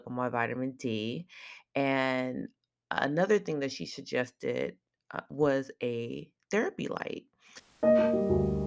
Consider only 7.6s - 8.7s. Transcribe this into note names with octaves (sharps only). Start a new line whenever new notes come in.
A#3 D#5
A#3
G3
D2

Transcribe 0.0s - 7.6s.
on my vitamin d and another thing that she suggested uh, was a therapy light.